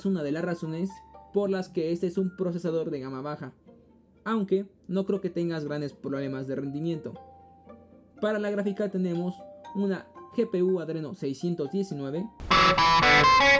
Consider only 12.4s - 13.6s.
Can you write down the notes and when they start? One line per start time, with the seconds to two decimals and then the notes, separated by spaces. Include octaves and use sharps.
12.51 E3 F#3
12.79 E3
13.03 D3 B3
13.24 C5
13.40 C#4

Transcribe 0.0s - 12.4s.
una de las razones por las que este es un procesador de gama baja, aunque no creo que tengas grandes problemas de rendimiento. Para la gráfica tenemos una GPU Adreno 619,